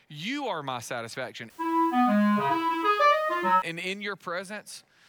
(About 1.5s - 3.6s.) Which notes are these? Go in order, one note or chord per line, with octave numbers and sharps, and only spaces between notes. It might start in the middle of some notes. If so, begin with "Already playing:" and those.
E4
B3
G#3
C#3
E4
E4
G#4
D5
D#5
F4
F#3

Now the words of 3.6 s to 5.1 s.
And in your presence,